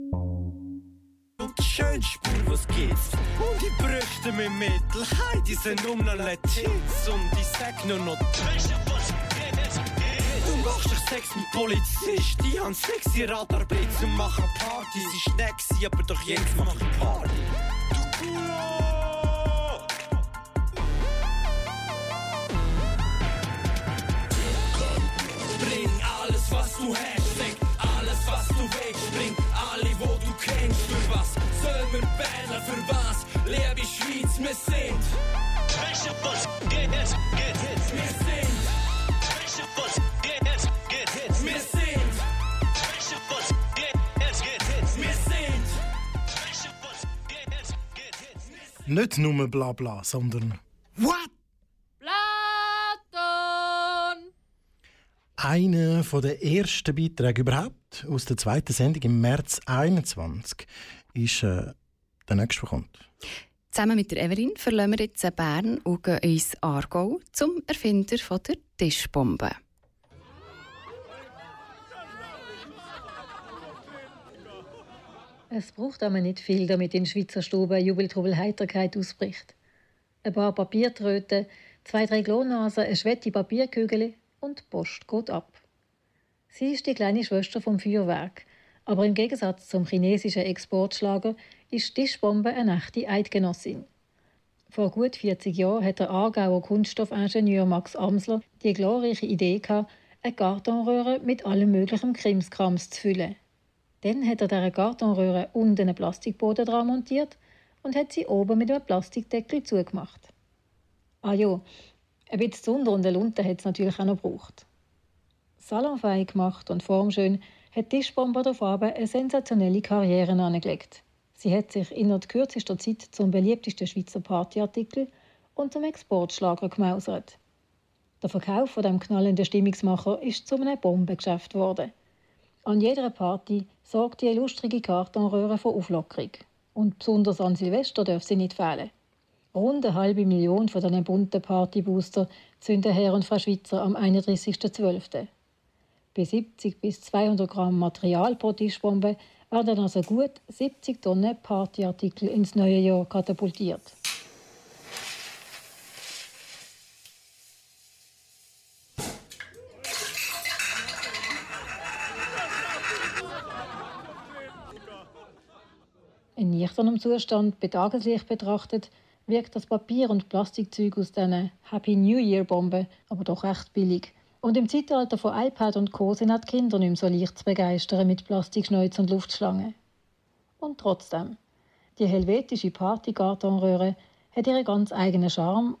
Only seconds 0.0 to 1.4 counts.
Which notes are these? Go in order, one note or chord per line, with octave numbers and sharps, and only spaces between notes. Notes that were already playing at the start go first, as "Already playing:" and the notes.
Already playing: C#4
F2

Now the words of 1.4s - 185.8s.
und die schönste Spur, was gibt's. Und die Brüste mit Mittel, hey, die sind um Letits. Und ich sag nur noch, Du machst dich Sex mit Polizist, die haben sexy Radarblitz und machen Party. Sie ist gewesen, aber doch jetzt mach ich Party. Bring alles, was du hast, sag alles, was du willst. Bring alle, wo du kennst. Für was sollen wir bären? Für was? Liebe Schweiz, wir sind. Wir nicht nur Blabla, sondern What? Platon! Einer der ersten Beiträge überhaupt aus der zweiten Sendung im März 2021 ist äh, der nächste der kommt. Zusammen mit der Evelyn verlassen wir jetzt Bern und gehen ins Aargau zum Erfinder der Tischbombe. Es braucht aber nicht viel, damit in Schweizer Stuben Jubeltrubel Heiterkeit ausbricht. Ein paar Papiertröten, zwei, drei Glonasen, ein schwette Papierkügel und Post geht ab. Sie ist die kleine Schwester vom Feuerwerk, aber im Gegensatz zum chinesischen Exportschlager ist die Tischbombe eine echte Eidgenossin. Vor gut 40 Jahren hat der Aargauer Kunststoffingenieur Max Amsler die glorreiche Idee gehabt, eine Kartonröhre mit allem möglichen Krimskrams zu füllen. Dann hat er dieser Kartonröhre unten einen Plastikboden dran montiert und hat sie oben mit einem Plastikdeckel zugemacht. Ah ja, ein bisschen Zunder und eine Lunte hat es natürlich auch noch gebraucht. Salonfähig gemacht und formschön hat Tischbombe der Farbe eine sensationelle Karriere angelegt. Sie hat sich innerhalb kürzester Zeit zum beliebtesten Schweizer Partyartikel und zum Exportschlager gemausert. Der Verkauf von dem knallenden Stimmungsmacher ist zu einem Bombengeschäft geworden. An jeder Party sorgt die illustrige Kartonröhre für Auflockerung. Und besonders an Silvester darf sie nicht fehlen. Rund eine halbe Million von diesen bunten Partybooster zünden Herr und Frau Schweizer am 31.12. Bei 70 bis 200 Gramm Material pro Tischbombe werden also gut 70 Tonnen Partyartikel ins neue Jahr katapultiert. In nüchternem Zustand bei Tageslicht betrachtet, wirkt das Papier- und Plastikzeug aus diesen Happy New Year-Bomben aber doch recht billig. Und im Zeitalter von iPad und Co. sind auch die Kinder nicht mehr so leicht zu begeistern mit Plastikschnäuz und Luftschlangen. Und trotzdem, die helvetische Partykartonröhre hat ihren ganz eigenen Charme